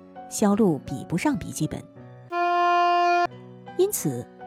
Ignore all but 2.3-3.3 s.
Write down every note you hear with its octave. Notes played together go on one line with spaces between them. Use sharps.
F4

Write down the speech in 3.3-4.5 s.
因此